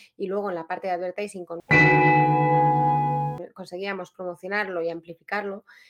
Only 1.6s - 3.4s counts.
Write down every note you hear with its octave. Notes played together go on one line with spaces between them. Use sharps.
D2 D#3 B3 F#4 B4 G#5 B6 D7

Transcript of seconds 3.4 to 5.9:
conseguíamos promocionarlo y amplificarlo,